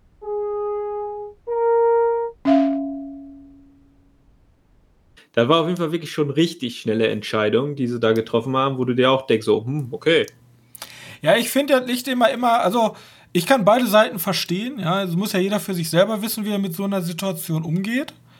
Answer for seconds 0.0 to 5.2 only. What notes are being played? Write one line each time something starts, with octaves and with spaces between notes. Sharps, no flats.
G#4
A#4
C#4 E5 F5